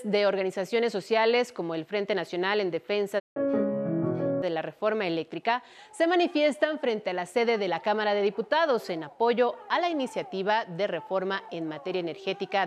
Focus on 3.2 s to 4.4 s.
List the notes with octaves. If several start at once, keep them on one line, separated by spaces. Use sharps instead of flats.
C#4
G#3
C#3
E3
B2
C#4